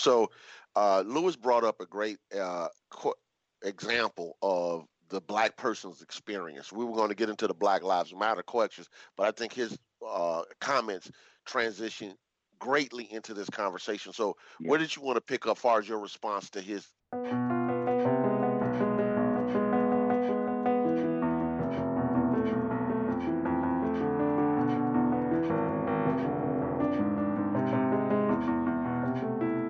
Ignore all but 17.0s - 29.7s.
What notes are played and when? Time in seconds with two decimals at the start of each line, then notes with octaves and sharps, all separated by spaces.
17.13 B3
17.31 B2
17.50 F4
17.68 B3
17.87 B3
18.05 C3
18.24 G#3
18.43 B3
18.61 B1
18.80 G#3
18.99 G#3
19.17 B1
19.36 B3
19.55 G#3
19.73 B3
19.92 B3
20.10 B3
20.29 G#3
20.47 B3
20.66 B3
20.85 E3
21.04 E3
21.22 E2
21.40 E2
21.59 F1
21.78 F1
21.96 B2
22.15 E2
22.33 A3
22.52 B1
22.71 B1
22.90 A3
23.08 F2
23.27 E3
23.45 F2
23.63 F2
23.82 A3
24.01 D3
24.19 D4
24.38 D3
24.57 B2
24.75 B2
24.94 E2
25.12 B3
25.31 E3
25.50 G#1
25.68 G#1
25.87 G#1
26.06 F1
26.24 D3
26.43 F1
26.62 F2
26.80 D4
26.99 G#2
27.18 D4
27.36 G#2
27.55 C3
27.73 C3
27.92 G#3
28.10 G#3
28.29 E2
28.47 E2
28.66 E2
28.85 B2
29.03 C3
29.22 A3
29.41 E4